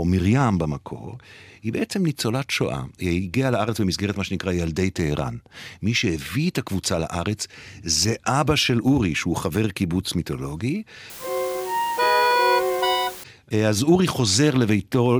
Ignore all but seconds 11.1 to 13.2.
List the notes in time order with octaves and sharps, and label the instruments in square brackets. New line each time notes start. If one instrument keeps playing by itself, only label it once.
[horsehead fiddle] F#4 C5
A#5
[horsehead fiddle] G#4 D#5 [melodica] B4
[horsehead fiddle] F#4 C5
[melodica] F#5 B5